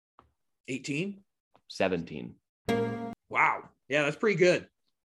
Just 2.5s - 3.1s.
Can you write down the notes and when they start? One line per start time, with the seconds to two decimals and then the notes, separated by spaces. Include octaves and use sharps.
2.68 A#2 G#3 A#3 C#4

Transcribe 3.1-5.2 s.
Wow. Yeah, that's pretty good.